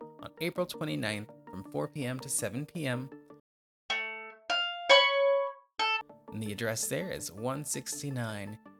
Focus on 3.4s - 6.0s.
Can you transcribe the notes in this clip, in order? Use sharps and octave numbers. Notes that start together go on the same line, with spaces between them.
A3
F5
C#5 B5 C#6
A4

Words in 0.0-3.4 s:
on April 29th from 4 p.m. to 7 p.m.